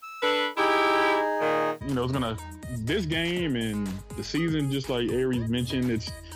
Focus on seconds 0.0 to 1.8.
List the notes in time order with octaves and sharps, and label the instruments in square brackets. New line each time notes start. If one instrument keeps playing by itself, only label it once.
[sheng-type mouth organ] E6
[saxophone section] D4 A4 B4
[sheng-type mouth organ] D#4 G#4 [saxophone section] E4 G4
[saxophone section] A#2 D#3